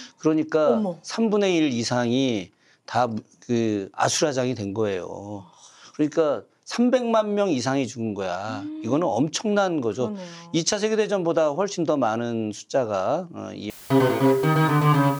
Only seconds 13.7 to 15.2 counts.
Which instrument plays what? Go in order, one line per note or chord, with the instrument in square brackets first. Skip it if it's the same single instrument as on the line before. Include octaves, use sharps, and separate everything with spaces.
[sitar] C3
B2
A2
C3
D#3
D#3
D3
D3
C#3